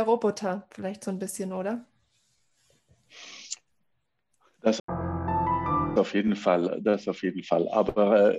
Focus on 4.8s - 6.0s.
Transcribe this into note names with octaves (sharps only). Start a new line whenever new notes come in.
F1 F2 E3
F1 F2 E3 A5
B5
E1 E2 D3 D6